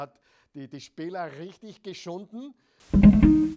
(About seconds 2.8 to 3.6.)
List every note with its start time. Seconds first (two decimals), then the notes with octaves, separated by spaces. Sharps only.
2.94 G3
3.03 G#3
3.13 A3
3.23 D#4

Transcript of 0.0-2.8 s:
hat die, die Spieler richtig geschunden,